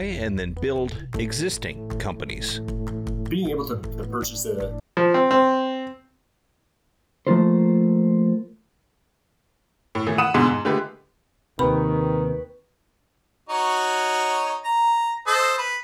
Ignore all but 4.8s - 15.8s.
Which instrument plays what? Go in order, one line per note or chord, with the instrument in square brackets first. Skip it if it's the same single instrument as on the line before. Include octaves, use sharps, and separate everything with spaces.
[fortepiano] F3
C4
C4
[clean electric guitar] F3 A3 A#3 F4 A4 C5
[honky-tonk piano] A2
A2 E3 A3
F#5 B5 D#6 D#7 E7
E2 G#2 B2 D3
G#2
D3 G#3 A3 G4 B4
[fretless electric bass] D#2 C3 [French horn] D#3 [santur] B4 G5 C#6 [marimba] B5
[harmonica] D#4 F#4 C#5
A#5
A4 C5 D#5
B4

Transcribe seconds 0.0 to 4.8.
and then build existing companies. Being able to, to purchase a,